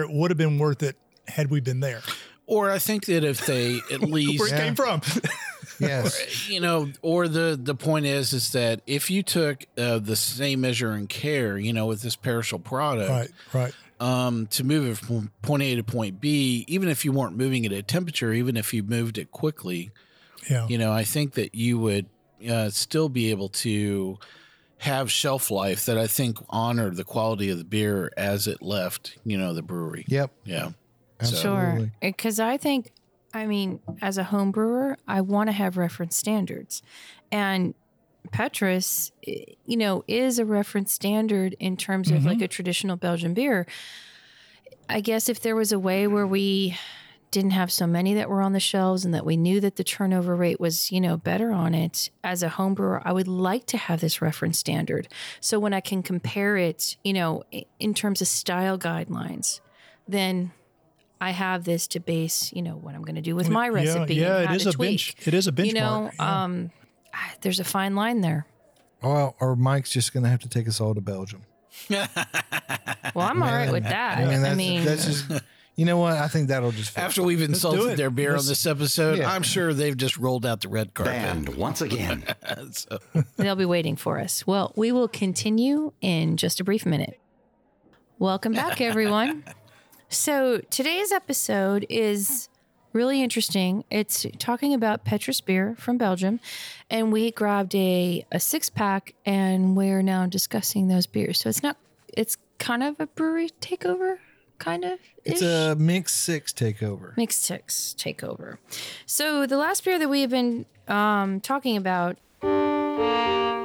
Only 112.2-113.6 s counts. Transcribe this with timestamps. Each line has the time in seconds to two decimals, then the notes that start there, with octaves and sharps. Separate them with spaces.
112.43 D4 G4
112.98 A#3 A4
113.26 G4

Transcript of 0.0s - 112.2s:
it would have been worth it had we been there. Or I think that if they at least Where it came from. Yes. you know, or the the point is is that if you took uh, the same measure and care, you know, with this perishable product, Right, right. um, to move it from point A to point B, even if you weren't moving it at temperature, even if you moved it quickly, Yeah. you know, I think that you would uh, still be able to have shelf life that I think honored the quality of the beer as it left, you know, the brewery. Yep. Yeah. Sure. Absolutely. Because I think, I mean, as a home brewer, I want to have reference standards. And Petrus, you know, is a reference standard in terms of like mm-hmm. a traditional Belgian beer. I guess if there was a way where we didn't have so many that were on the shelves and that we knew that the turnover rate was, you know, better on it as a home brewer, I would like to have this reference standard. So when I can compare it, you know, in terms of style guidelines, then I have this to base, you know, what I'm going to do with my Yeah, recipe. yeah, and it how is to a tweak. bench- it is a bitch. You know, yeah. um, there's a fine line there. Well, or Mike's just going to have to take us all to Belgium. Well, I'm all right with that. I mean, that's, I mean, that's just, you know what? I think that'll just. After we've insulted their beer on Let's- this episode, Yeah. I'm sure they've just rolled out the red carpet. And once again. So- They'll be waiting for us. Well, we will continue in just a brief minute. Welcome back, everyone. so, today's episode is really interesting. It's talking about Petrus beer from Belgium, and we grabbed a, a six pack and we're now discussing those beers. So, it's not, it's kind of a brewery takeover, kind of. it's a mix six takeover. Mixed Six takeover. So the last beer that we have been um, talking about